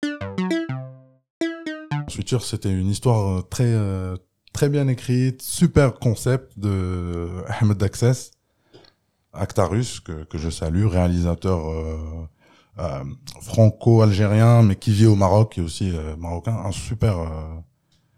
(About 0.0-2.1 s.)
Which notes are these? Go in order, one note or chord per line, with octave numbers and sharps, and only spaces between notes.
D4
G2
F#3
E4
C3
E4
D#4
D3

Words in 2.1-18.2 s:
Switcher, c'était une histoire euh, très euh, très bien écrite, super concept de Ahmed Access, Actarus que que je salue, réalisateur euh, euh, franco-algérien mais qui vit au Maroc, est aussi euh, marocain, un super euh,